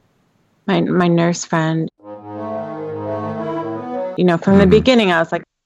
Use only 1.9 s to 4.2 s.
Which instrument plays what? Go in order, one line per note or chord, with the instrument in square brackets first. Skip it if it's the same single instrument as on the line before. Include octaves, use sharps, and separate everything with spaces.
[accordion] G#2
G#2
A3
D#3
G#2
G#2
A3
D#3
E4
A2
B3
F#3